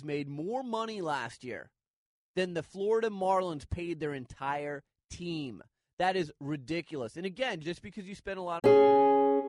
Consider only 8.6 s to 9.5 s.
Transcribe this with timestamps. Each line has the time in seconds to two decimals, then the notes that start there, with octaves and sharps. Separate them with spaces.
8.64 C#4 G#4